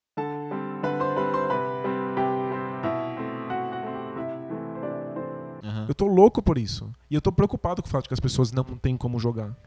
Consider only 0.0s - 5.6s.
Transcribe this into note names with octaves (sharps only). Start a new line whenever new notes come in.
D3 A4 A5
G3 C4
D3 B4 B5
C5 C6
G3 C4 B4 B5
C5 C6
C3 B4 B5
G3 C4
C3 G4 G5
G3 C4
B2 E4 E5
A3 C4
B2 F#4 F#5
F#4 F#5
A3 C4
G4 G5
C3 E4 E5
E3 A3 C4
C5
C3 D4 D5
E3 A3 C4 C5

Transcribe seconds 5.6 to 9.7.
Aham. Eu tô louco por isso. E eu tô preocupado com o fato de que as pessoas não têm como jogar.